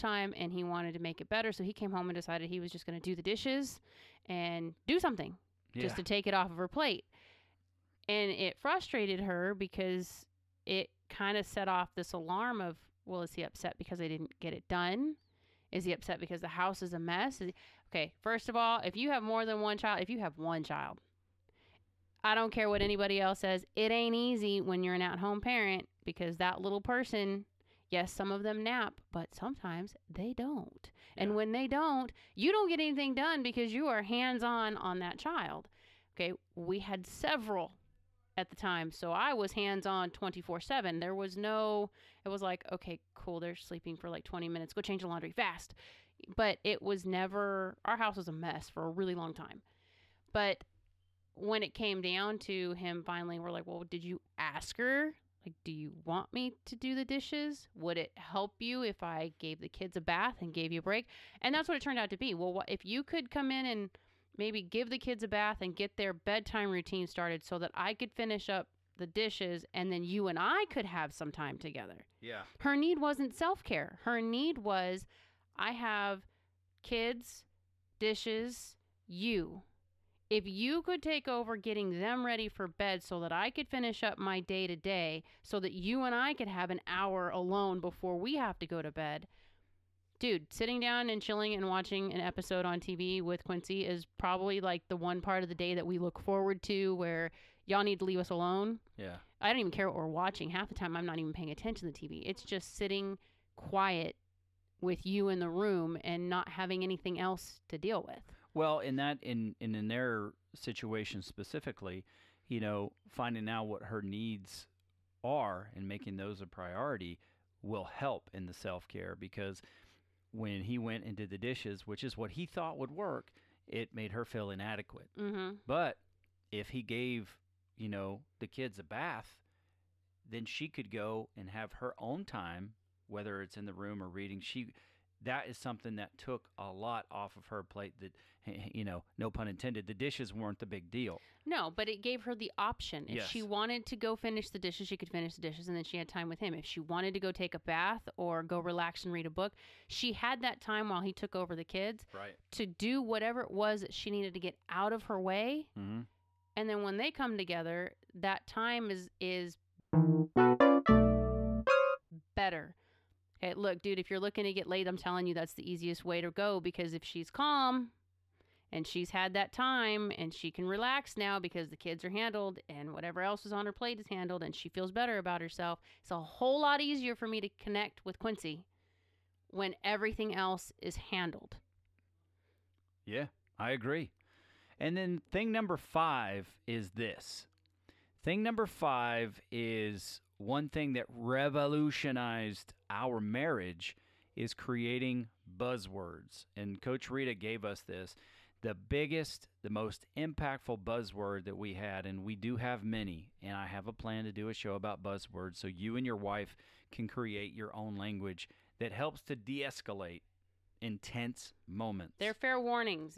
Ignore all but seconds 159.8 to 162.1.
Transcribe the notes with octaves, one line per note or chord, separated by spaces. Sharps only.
D#3 E3
B2 F#4 A4 B4
C#4 F4 B4 D5
B1 A3 D5 E5
C5 C#5 D#6 F6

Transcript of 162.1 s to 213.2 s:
better. Okay, look, dude, if you're looking to get laid, I'm telling you that's the easiest way to go because if she's calm and she's had that time and she can relax now because the kids are handled and whatever else is on her plate is handled and she feels better about herself, it's a whole lot easier for me to connect with Quincy when everything else is handled. Yeah, I agree. And then thing number five is this. Thing number five is one thing that revolutionized our marriage is creating buzzwords. And Coach Rita gave us this. The biggest, the most impactful buzzword that we had, and we do have many, and I have a plan to do a show about buzzwords so you and your wife can create your own language that helps to de escalate intense moments. They're fair warnings.